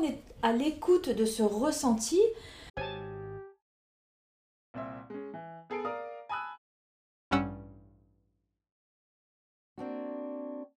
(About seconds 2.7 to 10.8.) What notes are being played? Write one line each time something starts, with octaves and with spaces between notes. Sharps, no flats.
G#1 G#2 G4 C5 C#5 G#5 A5
C2 A#2 C4 E5
G#3 C#4
E3
B3 G#4 A4 C7 D7
A#4 D5 F5 A#5 D#6
G#5 A5 B5 D#6 E6 F#6
A1 G2 G3 C#4 F#5 E6
A#3 C4 D4 F#4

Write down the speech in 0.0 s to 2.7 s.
est à l'écoute de ce ressenti,